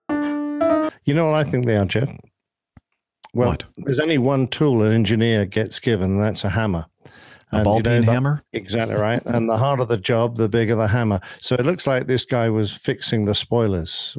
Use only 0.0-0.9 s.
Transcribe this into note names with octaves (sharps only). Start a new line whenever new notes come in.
D4
E4
D#4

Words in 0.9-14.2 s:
You know what I think they are, Jeff? Well, What? there's only one tool an engineer gets given, and that's a hammer. A ball you know peen that- hammer? Exactly right. and the harder the job, the bigger the hammer. So it looks like this guy was fixing the spoilers.